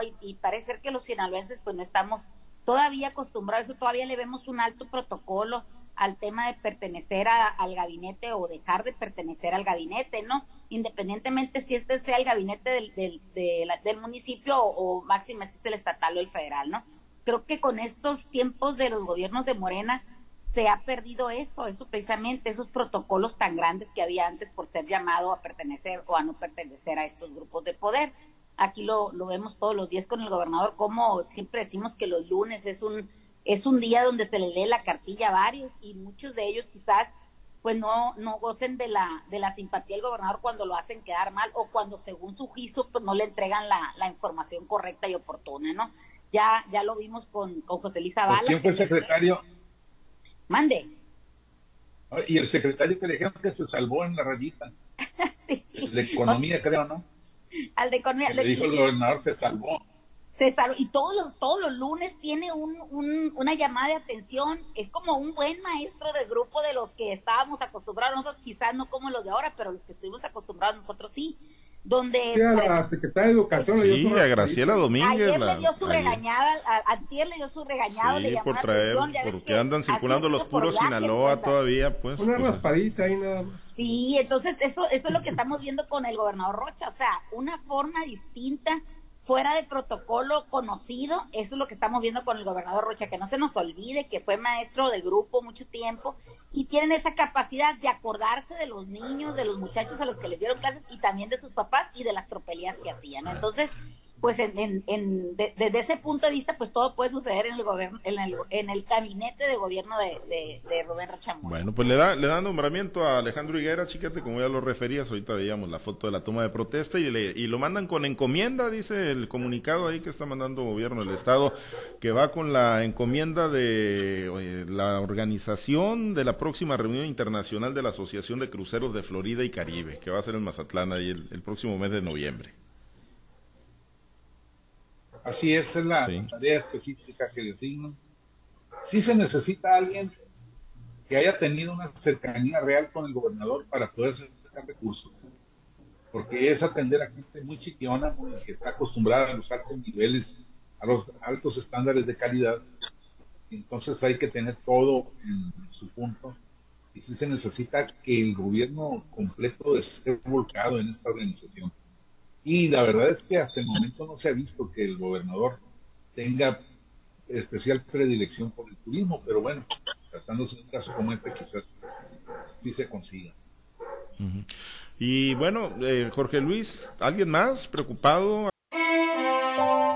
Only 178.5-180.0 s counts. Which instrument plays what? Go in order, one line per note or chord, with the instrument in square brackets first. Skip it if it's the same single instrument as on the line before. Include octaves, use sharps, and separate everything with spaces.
[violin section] E4 C#7
C4
[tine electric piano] D5 A5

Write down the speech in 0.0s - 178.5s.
Y, y parece que los sinaloenses pues no estamos todavía acostumbrado a eso, todavía le vemos un alto protocolo al tema de pertenecer al gabinete o dejar de pertenecer al gabinete, ¿no? Independientemente si este sea el gabinete del, del, del municipio o, o máximo si es el estatal o el federal, ¿no? Creo que con estos tiempos de los gobiernos de Morena se ha perdido eso, eso precisamente, esos protocolos tan grandes que había antes por ser llamado a pertenecer o a no pertenecer a estos grupos de poder. Aquí lo, lo vemos todos los días con el gobernador, como siempre decimos que los lunes es un, es un día donde se le lee la cartilla a varios y muchos de ellos quizás pues no, no gocen de la, de la simpatía del gobernador cuando lo hacen quedar mal o cuando según su juicio pues no le entregan la, la información correcta y oportuna, ¿no? ya, ya lo vimos con, con José Luis Zavala. ¿Quién fue secretario? Mande. Y el secretario que le dijeron que se salvó en la rayita. sí. de economía, creo, ¿no? Al de economía. le dijo el gobernador se salvó. Se salvó. Y todos los, todos los lunes tiene un, un, una llamada de atención. Es como un buen maestro de grupo de los que estábamos acostumbrados. Nosotros quizás no como los de ahora, pero los que estuvimos acostumbrados nosotros sí donde la secretaria de Educación sí, a Graciela Domínguez ayer le dio su regañada a, antier le dio su regañado le llamó por traer porque andan circulando los puros Sinaloa todavía pues una pues, raspadita ahí nada más. Sí entonces eso eso es lo que estamos viendo con el gobernador Rocha o sea una forma distinta fuera de protocolo conocido, eso es lo que estamos viendo con el gobernador Rocha, que no se nos olvide que fue maestro del grupo mucho tiempo y tienen esa capacidad de acordarse de los niños, de los muchachos a los que les dieron clases y también de sus papás y de las tropelías que hacían. Entonces, pues en, en, desde ese punto de vista, pues todo puede suceder en el gobierno, en el, en el gabinete de gobierno de, de, Rubén Rochamón. Bueno, pues le da, le da nombramiento a Alejandro Higuera, chiquete, como ya lo referías, ahorita veíamos la foto de la toma de protesta y, le, y lo mandan con encomienda, dice el comunicado ahí que está mandando gobierno del estado, que va con la encomienda de la organización de la próxima reunión internacional de la Asociación de Cruceros de Florida y Caribe, que va a ser en Mazatlán ahí el próximo mes de noviembre. Así es, es la tarea específica que designan. Sí se necesita alguien que haya tenido una cercanía real con el gobernador para poder sacar recursos. Porque es atender a gente muy chiquiona, que está acostumbrada a los altos niveles, a los altos estándares de calidad. Entonces hay que tener todo en su punto. Y sí se necesita que el gobierno completo esté volcado en esta organización. Y la verdad es que hasta el momento no se ha visto que el gobernador tenga especial predilección por el turismo, pero bueno, tratándose de un caso como este, quizás sí se consiga. Y bueno, eh, Jorge Luis, ¿alguien más preocupado?